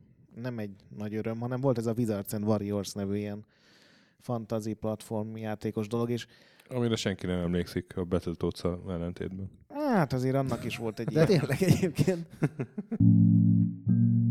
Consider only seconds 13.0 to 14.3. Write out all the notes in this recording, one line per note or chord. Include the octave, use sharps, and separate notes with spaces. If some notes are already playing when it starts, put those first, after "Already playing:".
Already playing: A2 F3 A3 C#4
A#2 F#3 A#3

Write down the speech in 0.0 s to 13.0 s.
nem egy nagy öröm, hanem volt ez a Wizards and Warriors nevű ilyen fantasy platform játékos dolog, és Amire senki nem emlékszik a battletoads ellentétben. hát azért annak is volt egy De ilyen. tényleg egyébként.